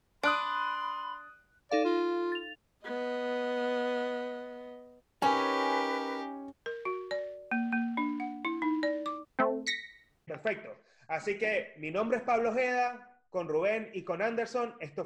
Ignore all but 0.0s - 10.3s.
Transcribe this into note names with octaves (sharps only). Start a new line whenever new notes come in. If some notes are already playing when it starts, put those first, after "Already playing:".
D4 B5 C6 D#6 F#6 D7
D#4 A4 D5 F5
F4
A6 F7
B3 D#5
C#4 D#4 G4 A#4 B4 G#5
A#4
F#4
D5
A#3
A#3
D4
F#5
E4
D#4
D5
D6
A3 C4
A#6 B6 C#7